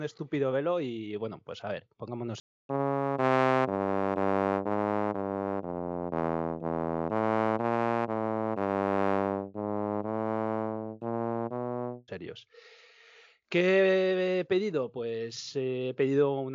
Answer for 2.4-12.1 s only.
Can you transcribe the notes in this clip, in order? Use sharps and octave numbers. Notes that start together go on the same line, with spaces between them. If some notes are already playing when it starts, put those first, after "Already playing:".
C#3
C3
G2
G2
G#2
G2
F2
E2
E2
A2
A#2
A2
G2
G#2
A2
A#2
B2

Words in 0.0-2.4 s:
estúpido velo y bueno, pues a ver, pongámonos